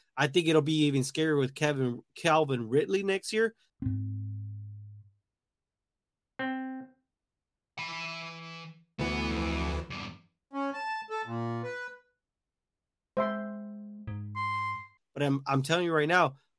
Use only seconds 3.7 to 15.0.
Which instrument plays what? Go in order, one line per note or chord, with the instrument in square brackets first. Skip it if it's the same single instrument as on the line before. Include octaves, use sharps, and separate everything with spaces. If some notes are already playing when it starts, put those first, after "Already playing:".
[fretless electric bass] G#2 C4
[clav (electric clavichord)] C4
[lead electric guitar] E3 B5
[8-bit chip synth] D2 E3 [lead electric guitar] B3
[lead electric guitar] F2
E2 G2
[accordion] C#4
A5
A4
A#2
B4
[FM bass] G#3 [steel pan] C5 E5 C6
[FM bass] G#2
[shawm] C6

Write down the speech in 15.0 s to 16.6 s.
But I'm I'm telling you right now,